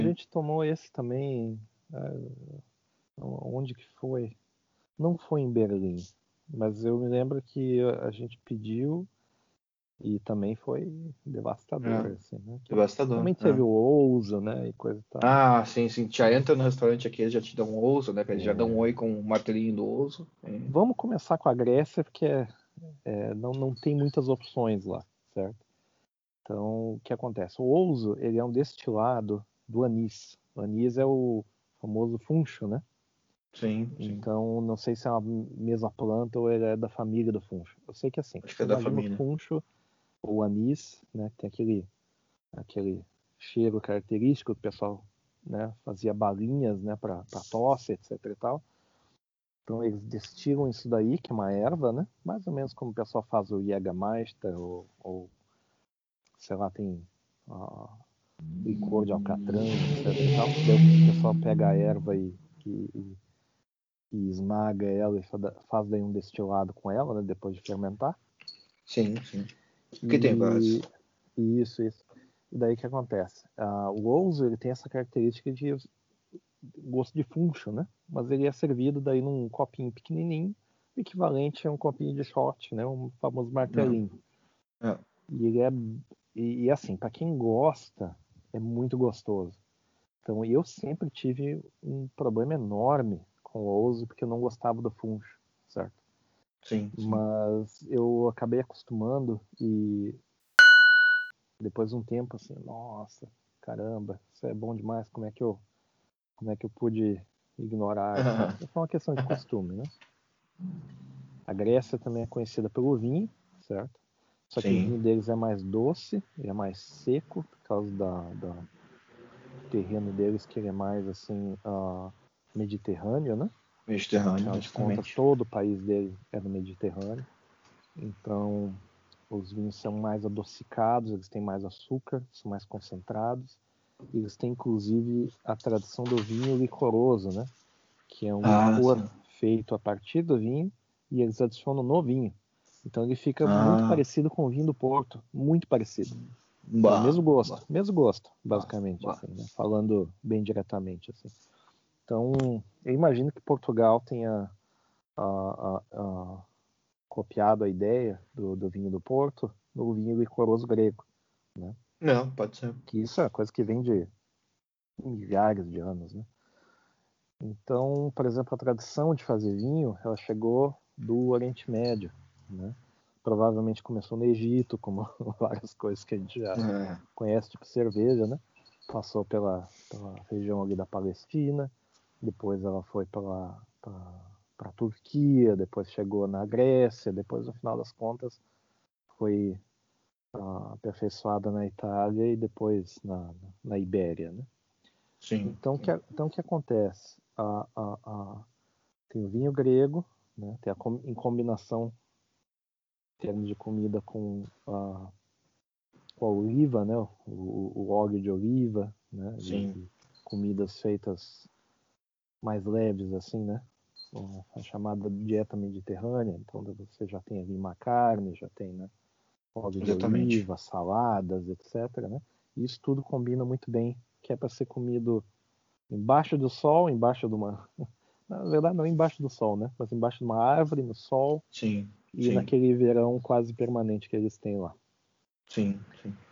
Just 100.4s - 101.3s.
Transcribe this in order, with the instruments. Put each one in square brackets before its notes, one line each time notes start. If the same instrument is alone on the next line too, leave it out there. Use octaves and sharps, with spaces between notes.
[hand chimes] F#6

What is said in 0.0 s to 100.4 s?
gente tomou esse também. é, onde que foi? Não foi em Berlim, mas eu me lembro que a gente pediu e também foi devastador, É. assim, né? Devastador. Também é. teve o ouso, né? E coisa e tal. Ah, sim, sim. Já entra no restaurante aqui, eles já te dão um ouso, né? Eles já É. dão um oi com o martelinho do ouso. É. Vamos começar com a Grécia, porque é- é, não, não tem muitas opções lá, certo? Então, o que acontece? O ouzo, ele é um destilado do anis. O anis é o famoso funcho, né? Sim, sim. Então, não sei se é uma mesma planta ou ele é da família do funcho. Eu sei que assim, Acho que é da família. o funcho, o anis, né? Tem aquele, aquele cheiro característico que o pessoal né, fazia balinhas né, para tosse, etc e tal. Então eles destilam isso daí, que é uma erva, né? Mais ou menos como o pessoal faz o Jägermeister ou, ou sei lá, tem ah, licor de alcatrão, etc e tal. O pessoal pega a erva e, e- e- esmaga ela e fa- faz daí um destilado com ela, né? Depois de fermentar. Sim, sim. Porque tem vários. Isso, isso. E daí o que acontece? Ah, o ouzo ele tem essa característica de gosto de funcho, né? Mas ele é servido daí num copinho pequenininho, equivalente a um copinho de shot, né? Um famoso martelinho. É. E ele é e, e assim, para quem gosta, é muito gostoso. Então eu sempre tive um problema enorme com o ouzo porque eu não gostava do funcho, certo? Sim, sim. Mas eu acabei acostumando e